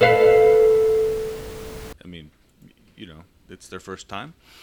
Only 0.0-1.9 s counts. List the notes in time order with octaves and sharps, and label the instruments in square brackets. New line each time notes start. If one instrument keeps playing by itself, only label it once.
[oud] A4 B4 F5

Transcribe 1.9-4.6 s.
I mean, you know, it's their first time.